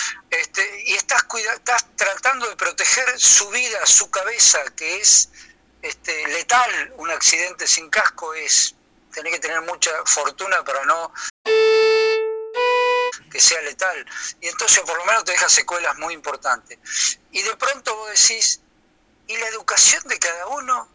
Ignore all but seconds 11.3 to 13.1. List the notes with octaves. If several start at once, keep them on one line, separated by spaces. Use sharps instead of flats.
A4
B4